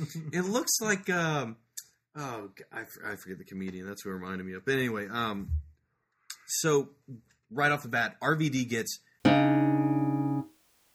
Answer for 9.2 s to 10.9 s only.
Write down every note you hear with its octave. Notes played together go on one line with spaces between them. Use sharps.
C#3 D4 D#4